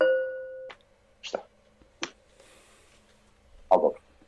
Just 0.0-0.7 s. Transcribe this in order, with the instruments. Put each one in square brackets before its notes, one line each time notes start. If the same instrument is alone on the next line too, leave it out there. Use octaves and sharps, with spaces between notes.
[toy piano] C5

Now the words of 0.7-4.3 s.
Šta? Ali dobro.